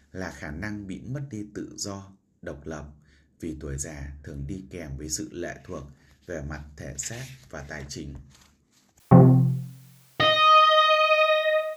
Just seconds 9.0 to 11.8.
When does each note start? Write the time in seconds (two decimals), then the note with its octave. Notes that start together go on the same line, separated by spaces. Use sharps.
9.11 C3 F3
10.20 D#5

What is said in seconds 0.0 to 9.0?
là khả năng bị mất đi tự do, độc lập vì tuổi già thường đi kèm với sự lệ thuộc về mặt thể xác và tài chính.